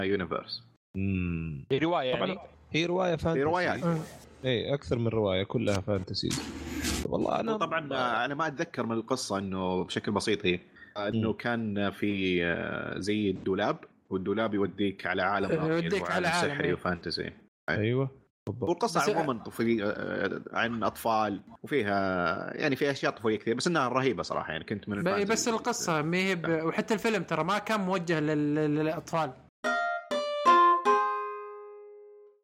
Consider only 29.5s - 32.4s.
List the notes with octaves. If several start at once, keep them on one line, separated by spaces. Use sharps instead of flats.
D#5 F5
D5
F4 C5
G#4 C5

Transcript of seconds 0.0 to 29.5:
Universe. مم. هي رواية طبعا. يعني. هي رواية fantasy. روايات. اي أكثر من رواية كلها fantasy. والله أنا طبعا أنا ما أتذكر من القصة إنه بشكل بسيط هي. إنه. كان في آه، زي الدولاب والدولاب يوديك على عالم يوديك على عالم، سحري إيه. و fantasy أيوه بالضبط والقصة عموما طفولية آه، عن اطفال وفيها يعني فيها أشياء طفولية كثير بس إنها رهيبة صراحة يعني كنت من بس القصة ما هي. وحتى الفيلم ترى ما كان موجه لل... للأطفال